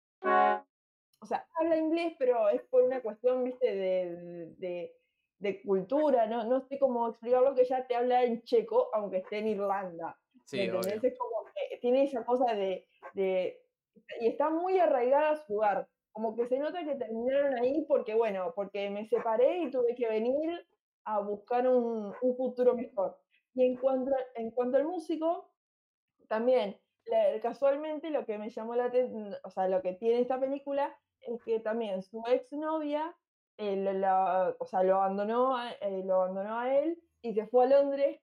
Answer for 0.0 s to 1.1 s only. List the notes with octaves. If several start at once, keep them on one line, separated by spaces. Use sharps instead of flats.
G#3 C#4 F#4